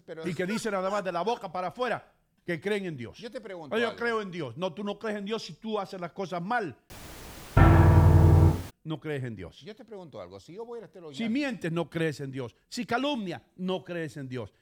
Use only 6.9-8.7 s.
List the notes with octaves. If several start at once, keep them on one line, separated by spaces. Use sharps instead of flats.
G1 F2 A2 E3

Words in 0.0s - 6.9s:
pero. Y que dice nada más de la boca para afuera que creen en Dios. Yo te pregunto. No, yo algo. creo en Dios. No, tú no crees en Dios si tú haces las cosas mal,